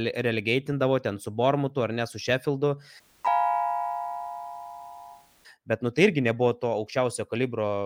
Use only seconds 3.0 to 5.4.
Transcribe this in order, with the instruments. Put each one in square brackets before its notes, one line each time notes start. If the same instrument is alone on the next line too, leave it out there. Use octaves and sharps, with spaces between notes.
[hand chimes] F5 G#5 A#5 B5